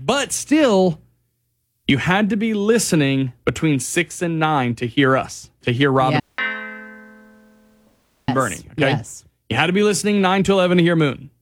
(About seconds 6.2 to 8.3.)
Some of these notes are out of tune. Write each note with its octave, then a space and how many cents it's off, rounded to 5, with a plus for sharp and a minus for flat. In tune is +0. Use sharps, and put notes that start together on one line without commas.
A3 -35 C4 -35 A#5 +25